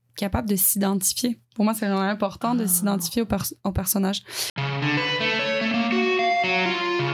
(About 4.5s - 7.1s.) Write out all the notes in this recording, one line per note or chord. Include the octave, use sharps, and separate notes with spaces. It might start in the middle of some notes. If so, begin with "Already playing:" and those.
C#3
D3
B4
A3
C#5
A3
A#3
F#4
F5
F#3
F4
C#3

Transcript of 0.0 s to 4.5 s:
capables de s'identifier. Pour moi, c'est vraiment important de Ah. s'identifier au, pers- au personnage.